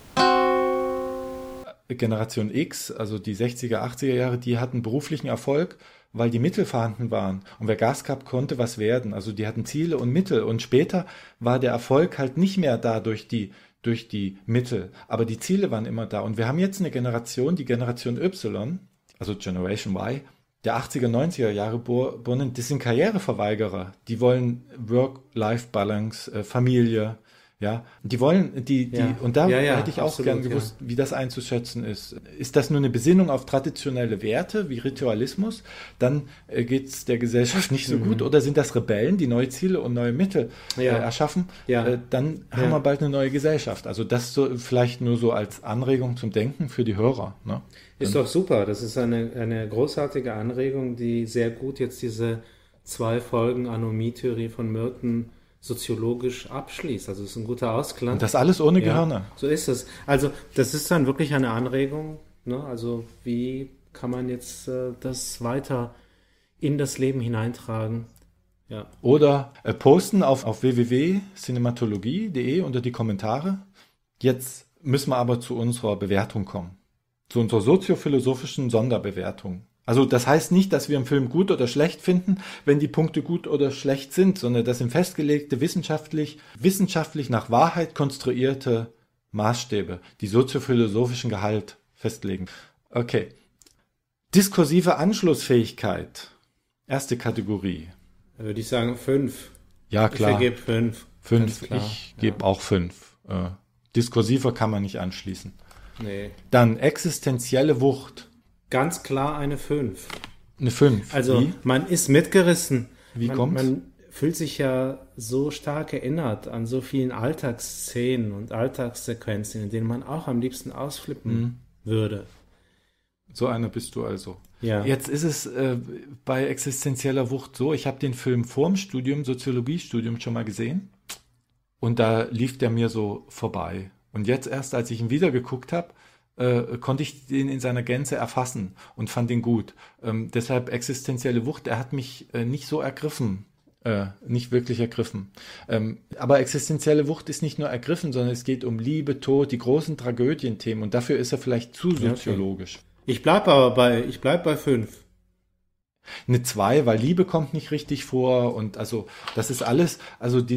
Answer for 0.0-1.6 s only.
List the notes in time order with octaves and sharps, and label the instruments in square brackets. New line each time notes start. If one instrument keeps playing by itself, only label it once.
[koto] C4 F#4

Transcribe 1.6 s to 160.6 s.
Generation X, also die 60er, 80er Jahre, die hatten beruflichen Erfolg, weil die Mittel vorhanden waren. Und wer Gas gehabt, konnte was werden. Also die hatten Ziele und Mittel. Und später war der Erfolg halt nicht mehr da durch die, durch die Mittel. Aber die Ziele waren immer da. Und wir haben jetzt eine Generation, die Generation Y, also Generation Y, der 80er, 90er Jahre Geborenen, das sind Karriereverweigerer. Die wollen Work-Life-Balance, äh, Familie, ja. Die wollen, die, die, Ja. und da Ja, ja, hätte ich auch absolut, gern gewusst, wie das einzuschätzen ist. Ist das nur eine Besinnung auf traditionelle Werte wie Ritualismus? Dann äh, geht es der Gesellschaft nicht so gut. Oder sind das Rebellen, die neue Ziele und neue Mittel Mhm. Äh, erschaffen? Äh, dann haben wir bald eine neue Gesellschaft. Also das so vielleicht nur so als Anregung zum Denken für die Hörer. Ne? Ist doch super. Das ist eine, eine großartige Anregung, die sehr gut jetzt diese zwei Folgen Anomie-Theorie von Merton soziologisch abschließt. Also es ist ein guter Ausklang. Und das alles ohne Ja, Gehirne. So ist es. Also das ist dann wirklich eine Anregung. Ne? Also wie kann man jetzt äh, das weiter in das Leben hineintragen? Ja. Oder äh, posten auf, auf www.cinematologie.de unter die Kommentare. Jetzt müssen wir aber zu unserer Bewertung kommen. Zu unserer soziophilosophischen Sonderbewertung. Also das heißt nicht, dass wir einen Film gut oder schlecht finden, wenn die Punkte gut oder schlecht sind, sondern das sind festgelegte wissenschaftlich, wissenschaftlich nach Wahrheit konstruierte Maßstäbe, die soziophilosophischen Gehalt festlegen. Okay. Diskursive Anschlussfähigkeit. Erste Kategorie. Da würde ich sagen fünf. Ja, Ich klar. vergebe fünf. Fünf. Ich gebe auch fünf. Äh, diskursiver kann man nicht anschließen. Nee. Dann existenzielle Wucht. Ganz klar eine fünf. Eine fünf. Also Wie? man ist mitgerissen. Wie man, kommt's? Man fühlt sich ja so stark erinnert an so vielen Alltagsszenen und Alltagssequenzen, in denen man auch am liebsten ausflippen Mhm. würde. So einer bist du also. Ja. Jetzt ist es äh, bei existenzieller Wucht so, ich habe den Film vorm Studium, Soziologiestudium schon mal gesehen und da lief der mir so vorbei. Und jetzt erst, als ich ihn wieder geguckt habe, äh, konnte ich den in seiner Gänze erfassen und fand ihn gut. Ähm, deshalb existenzielle Wucht, er hat mich äh, nicht so ergriffen. Äh, nicht wirklich ergriffen. Ähm, aber existenzielle Wucht ist nicht nur ergriffen, sondern es geht um Liebe, Tod, die großen Tragödienthemen und dafür ist er vielleicht zu okay. soziologisch. Ich bleibe aber bei, ich bleib bei fünf. Eine 2, weil Liebe kommt nicht richtig vor und also das ist alles, also die